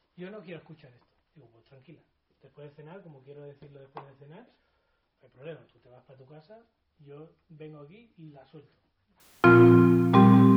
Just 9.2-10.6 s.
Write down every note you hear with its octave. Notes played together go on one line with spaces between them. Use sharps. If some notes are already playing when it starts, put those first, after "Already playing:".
A#2 F3 C4 F4
A#2 G3 C4 G4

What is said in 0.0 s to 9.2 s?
yo no quiero escuchar esto. Digo, pues tranquila. Después de cenar, como quiero decirlo después de cenar, no hay problema. Tú te vas para tu casa, yo vengo aquí y la suelto.